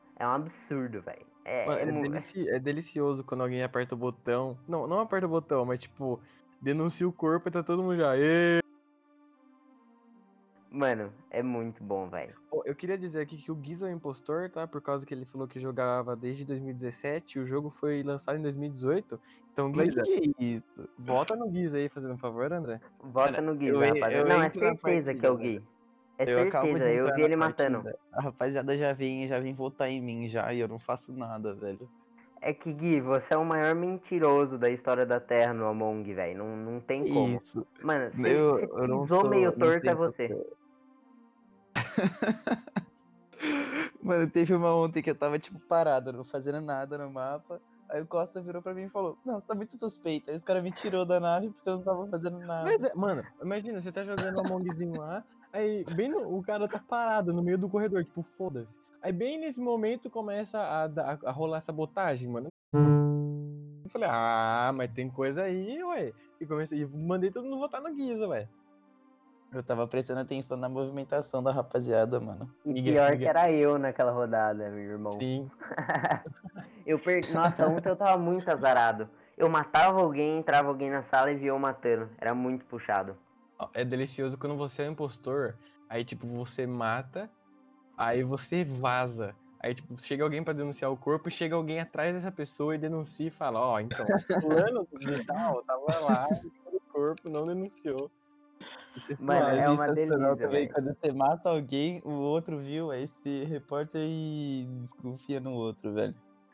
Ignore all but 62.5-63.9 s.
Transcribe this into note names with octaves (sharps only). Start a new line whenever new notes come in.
D3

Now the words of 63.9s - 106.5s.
Eu falei, ah, mas tem coisa aí, ué. E comecei, e mandei todo mundo votar no Guiza, ué. Eu tava prestando atenção na movimentação da rapaziada, mano. E Ninguém- pior que era eu naquela rodada, meu irmão. Sim. Eu perdi. Nossa, ontem eu tava muito azarado. Eu matava alguém, entrava alguém na sala e via eu matando. Era muito puxado. É delicioso quando você é um impostor, aí, tipo, você mata, aí você vaza. Aí, tipo, chega alguém pra denunciar o corpo e chega alguém atrás dessa pessoa e denuncia e fala, ó, então, fulano do tal tava lá, no corpo, não denunciou. Mano, é uma delícia, também. Quando você mata alguém, o outro viu, aí se reporta e desconfia no outro, velho.